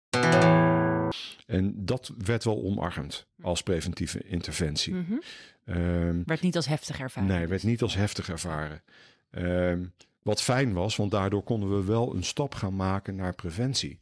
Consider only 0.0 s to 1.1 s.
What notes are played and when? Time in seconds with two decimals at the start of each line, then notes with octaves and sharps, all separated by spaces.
0.13 B2
0.23 E3
0.32 A2
0.42 E2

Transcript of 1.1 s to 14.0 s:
En dat werd wel omarmd als preventieve interventie. Mhm. Ehm, Werd niet als heftig ervaren. Nee, werd niet als heftig ervaren. Ehm, Wat fijn was, want daardoor konden we wel een stap gaan maken naar preventie.